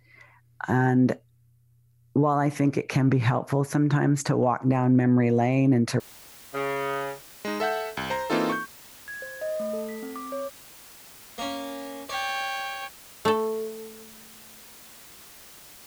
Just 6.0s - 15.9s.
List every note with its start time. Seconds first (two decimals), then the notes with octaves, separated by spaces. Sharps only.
6.54 C#3
7.45 G#3 D#4
7.60 A4 E5 F#5 G6
7.97 C2
8.10 C5 A#5
8.30 E3 A#3 C4 D#4 F4 A4
8.49 C#6 G6
9.08 G#6
9.22 C5
9.41 D#5
9.60 A3
9.73 A4
9.89 B6
10.02 C4
10.16 D6
10.32 C#5
11.38 A#3 C#4
12.09 C#5 D5 G5
13.25 A3 A4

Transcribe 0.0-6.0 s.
And while I think it can be helpful sometimes to walk down memory lane and to